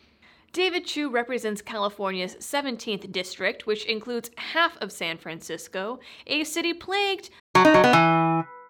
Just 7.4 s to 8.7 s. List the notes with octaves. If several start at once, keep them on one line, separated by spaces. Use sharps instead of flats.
F#3
D#4
F#3
B3
E3